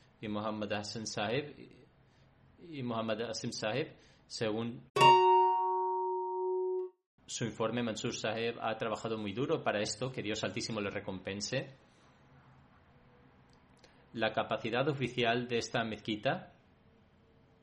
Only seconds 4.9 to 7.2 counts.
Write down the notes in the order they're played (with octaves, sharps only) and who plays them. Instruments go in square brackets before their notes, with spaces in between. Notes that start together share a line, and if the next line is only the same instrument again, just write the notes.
[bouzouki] F#4 A#5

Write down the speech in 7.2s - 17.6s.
su informe, Mansur Sahib ha trabajado muy duro para esto, que Dios Altísimo le recompense. La capacidad oficial de esta mezquita